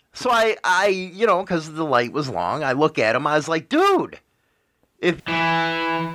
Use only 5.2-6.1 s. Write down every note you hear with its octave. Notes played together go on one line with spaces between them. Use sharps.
E3